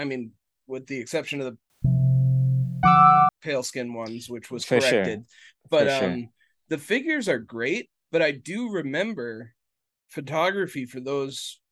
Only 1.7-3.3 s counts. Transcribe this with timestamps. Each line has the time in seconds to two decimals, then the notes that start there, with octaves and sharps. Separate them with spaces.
1.84 C3 F3
2.83 D3 F3 F#5 D6 E6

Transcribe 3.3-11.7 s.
pale skin ones, which was For sure. corrected, but For sure. The figures are great. But I do remember photography for those